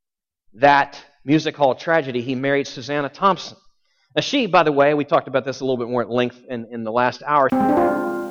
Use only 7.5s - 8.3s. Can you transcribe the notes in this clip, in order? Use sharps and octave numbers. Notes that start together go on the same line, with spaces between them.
C4
G#3
D4
F4